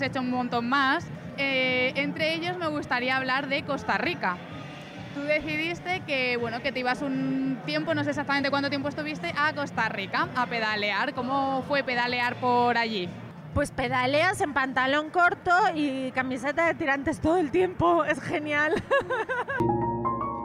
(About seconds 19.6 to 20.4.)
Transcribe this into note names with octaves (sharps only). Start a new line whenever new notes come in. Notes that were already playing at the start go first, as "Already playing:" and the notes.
Already playing: C2 A#2 F3 A#5
G#5
A#5
C6
C#6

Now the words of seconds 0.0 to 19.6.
hecho un montón más. Eh, entre ellos me gustaría hablar de Costa Rica. Tú decidiste que bueno que te ibas un tiempo, no sé exactamente cuánto tiempo estuviste, a Costa Rica a pedalear. ¿Cómo fue pedalear por allí? Pues pedaleas en pantalón corto y camiseta de tirantes todo el tiempo, es genial.